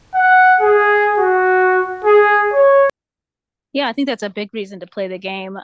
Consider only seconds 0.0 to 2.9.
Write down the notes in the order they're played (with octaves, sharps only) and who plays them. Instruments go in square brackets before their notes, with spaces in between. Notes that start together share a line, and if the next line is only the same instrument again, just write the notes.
[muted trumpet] F#5
G#4
F#4
G#4
C#5